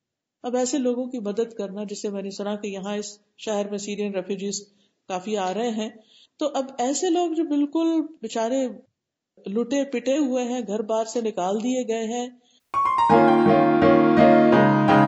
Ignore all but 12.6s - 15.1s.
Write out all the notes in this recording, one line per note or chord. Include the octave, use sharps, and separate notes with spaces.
C#6
C6
A#5
D#3 A#3 C#4 F4 G#5
G5
D#3 A#3 C#4 F4
D#3 A#3 C#4 F4
D#3 A#3 C#4 F4 D#5
C#3 G#3 D#4
C#3 G#3 D#4 G5